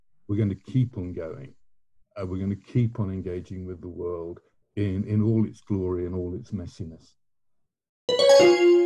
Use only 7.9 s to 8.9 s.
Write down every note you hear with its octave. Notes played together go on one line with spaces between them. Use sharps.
B4
C#5
G#5
F4